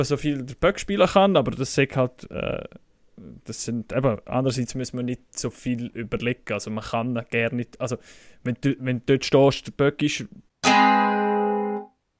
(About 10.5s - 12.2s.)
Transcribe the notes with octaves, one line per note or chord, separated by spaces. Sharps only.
G#3 C4 G#4 B4